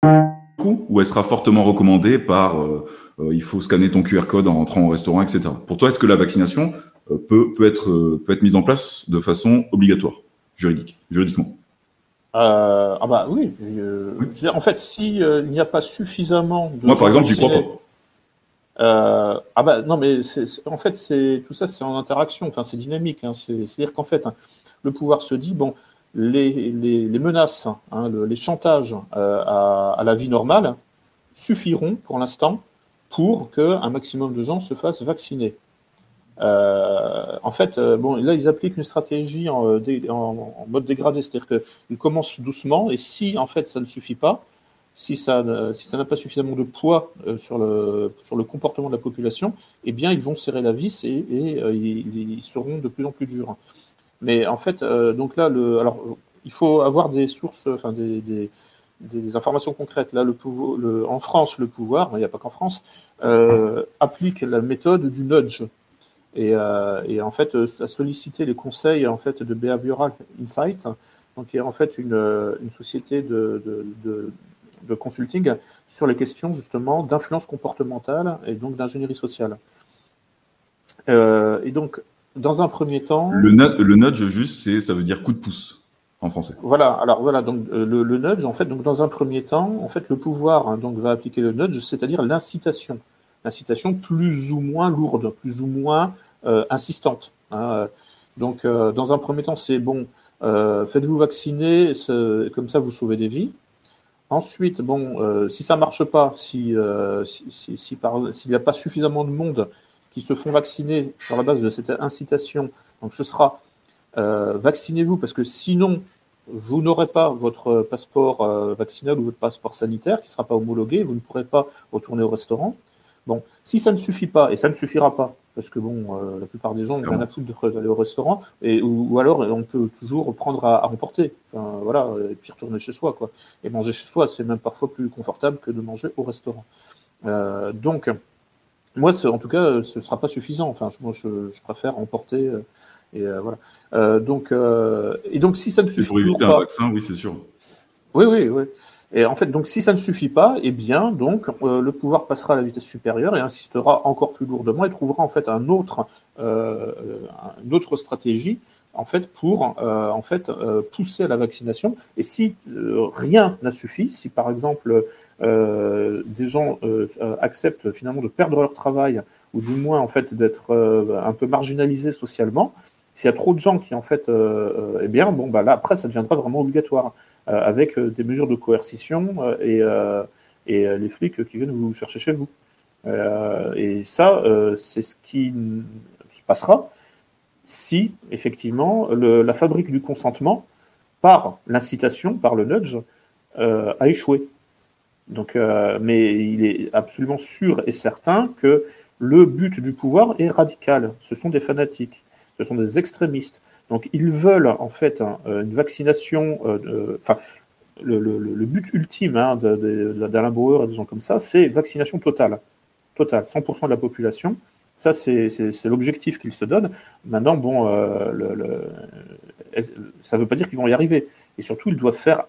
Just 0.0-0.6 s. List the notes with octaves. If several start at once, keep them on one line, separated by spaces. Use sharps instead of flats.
D#3